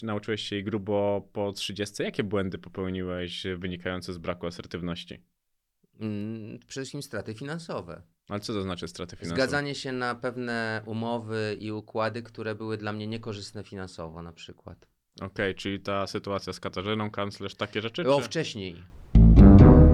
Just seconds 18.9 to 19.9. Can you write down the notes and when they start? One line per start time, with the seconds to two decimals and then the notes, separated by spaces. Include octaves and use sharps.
19.15 A1
19.36 G#1 D2 G2
19.58 D1 D#2 B2 D3